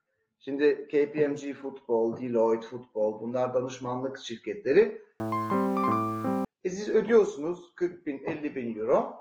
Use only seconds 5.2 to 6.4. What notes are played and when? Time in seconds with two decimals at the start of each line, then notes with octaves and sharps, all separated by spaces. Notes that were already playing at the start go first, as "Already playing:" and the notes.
Already playing: A2
5.32 C6
5.50 G3 C4 C6
5.77 D6
5.84 C6
5.88 A2 D6
6.24 G3 C4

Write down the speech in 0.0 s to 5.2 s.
şimdi KPMG Futbol, Deloitte Futbol, bunlar danışmanlık şirketleri.